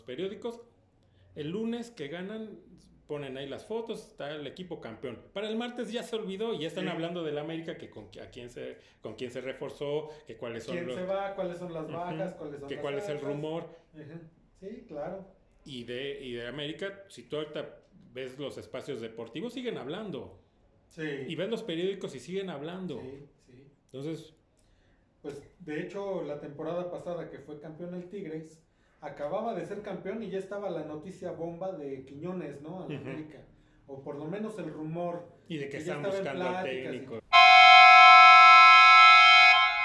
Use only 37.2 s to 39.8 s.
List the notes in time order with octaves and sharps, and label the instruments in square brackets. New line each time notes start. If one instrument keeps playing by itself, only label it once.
[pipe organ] F5 F#5 G#5 C6 E6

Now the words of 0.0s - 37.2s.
periódicos, el lunes que ganan, ponen ahí las fotos, está el equipo campeón. Para el martes ya se olvidó y ya están Sí. hablando del América, que con, a quién se, con quién se reforzó, que cuáles son ¿Quién los... se va? ¿Cuáles son las bajas? Ujú, ¿Cuáles son que las cuál es el rumor. Sí, claro. Y de, y de América, si tú ahorita ves los espacios deportivos, siguen hablando. Sí. Y ves los periódicos y siguen hablando. Sí, sí. Entonces, Pues de hecho, la temporada pasada que fue campeón el Tigres, acababa de ser campeón y ya estaba la noticia bomba de Quiñones, ¿no? A la Ujú. América. O por lo menos el rumor. y de que están en buscando y- técnico.